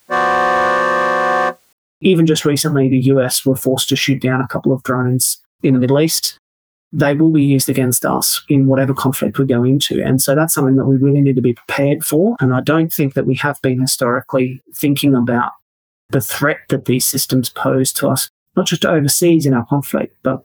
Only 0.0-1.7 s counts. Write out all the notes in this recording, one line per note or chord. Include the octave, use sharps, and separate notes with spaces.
F3 B3 F#4 C5 D5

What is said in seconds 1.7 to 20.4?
Even just recently, the US were forced to shoot down a couple of drones in the Middle East. They will be used against us in whatever conflict we go into. And so that's something that we really need to be prepared for. And I don't think that we have been historically thinking about the threat that these systems pose to us, not just overseas in our conflict, but